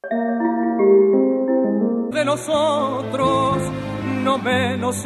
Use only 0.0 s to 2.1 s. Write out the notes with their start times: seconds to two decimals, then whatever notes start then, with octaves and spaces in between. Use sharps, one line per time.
0.04 C#5
0.11 A#3 E5
0.29 C#5
0.40 E4
0.45 F4
0.63 F4
0.79 G#3 G4
1.13 C4 F4
1.48 C4 E4
1.65 G#3
1.81 A#3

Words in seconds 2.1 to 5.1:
de nosotros, no menos